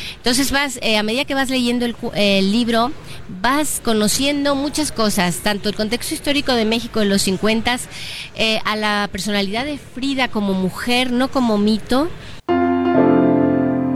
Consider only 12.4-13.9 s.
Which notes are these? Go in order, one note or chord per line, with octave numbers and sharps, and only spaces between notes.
F2 F4
F4
C3 F3 A3 D4 E4
F2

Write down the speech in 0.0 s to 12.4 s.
Entonces vas, eh, a medida que vas leyendo el, el libro, vas conociendo muchas cosas, tanto el contexto histórico de México en los 50, eh, a la personalidad de Frida como mujer, no como mito.